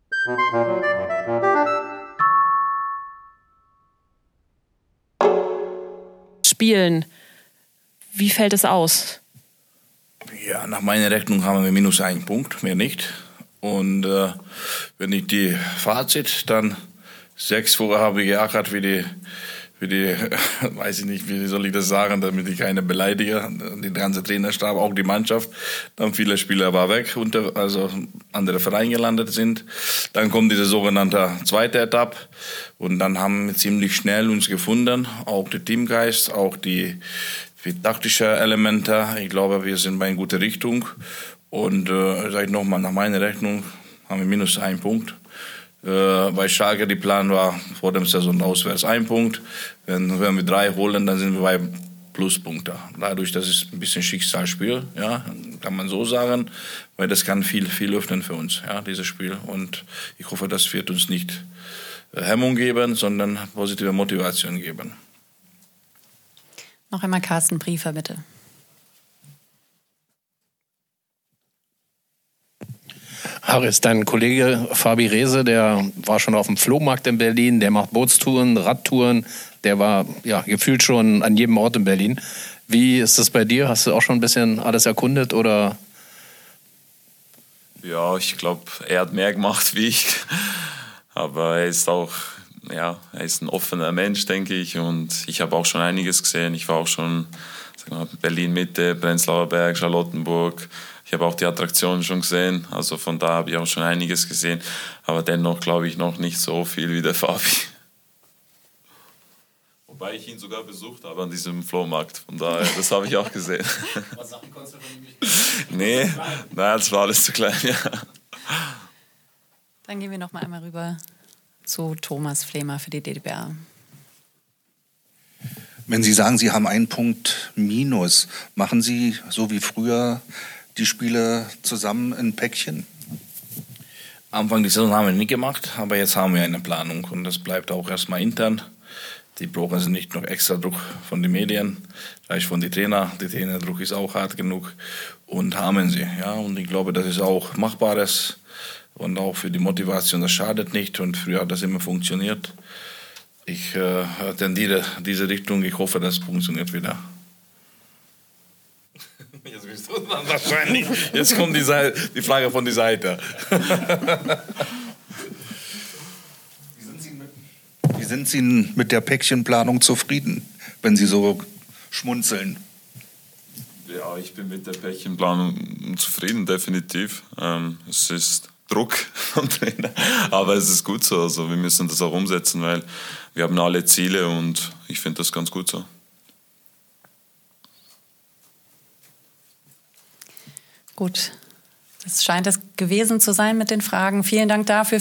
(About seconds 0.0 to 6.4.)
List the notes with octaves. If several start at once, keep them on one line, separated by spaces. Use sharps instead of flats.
G6
B2
C6
A#2
F#3
D5
F#2
E5
A#2
G4
D4
E6
C#6 E6 A6
F#3 G#4 A4